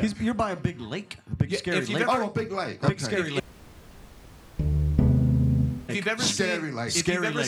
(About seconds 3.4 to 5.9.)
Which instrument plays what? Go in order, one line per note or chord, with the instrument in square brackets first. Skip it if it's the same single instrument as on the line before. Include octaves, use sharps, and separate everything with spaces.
[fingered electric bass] D2
D#2 C3 G#3 B3